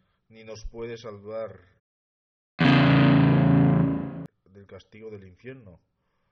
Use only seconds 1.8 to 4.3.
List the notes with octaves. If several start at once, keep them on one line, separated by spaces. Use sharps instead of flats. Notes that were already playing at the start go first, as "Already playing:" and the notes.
E2 C#3